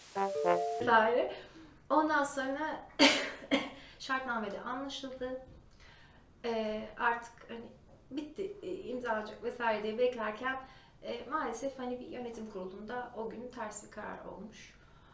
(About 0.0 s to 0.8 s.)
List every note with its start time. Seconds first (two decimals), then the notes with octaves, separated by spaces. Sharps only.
0.15 G3 D5
0.35 A4
0.45 F3
0.54 F5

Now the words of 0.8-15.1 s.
vesaire. Ondan sonra şartnamede anlaşıldı. Ee, artık hani bitti e, imzalanacak vesaire diye beklerken e, maalesef hani bir yönetim kurulunda o gün ters bir karar olmuş.